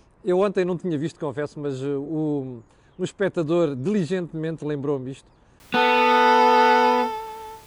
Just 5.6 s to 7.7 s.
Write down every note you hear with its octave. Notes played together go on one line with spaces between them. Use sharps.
B3 A4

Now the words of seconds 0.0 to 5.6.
eu ontem não tinha visto, confesso, mas uh, o, espectador diligentemente lembrou-me isto.